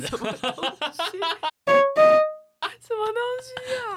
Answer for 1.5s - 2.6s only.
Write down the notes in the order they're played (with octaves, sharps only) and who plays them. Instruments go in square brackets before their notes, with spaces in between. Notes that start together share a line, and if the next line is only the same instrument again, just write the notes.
[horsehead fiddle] C#5
D#5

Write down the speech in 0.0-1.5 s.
什么东西